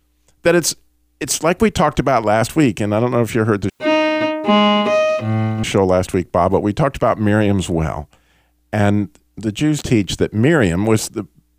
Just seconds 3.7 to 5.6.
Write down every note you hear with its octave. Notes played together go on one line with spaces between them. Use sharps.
D#4
G#3
D#5
A2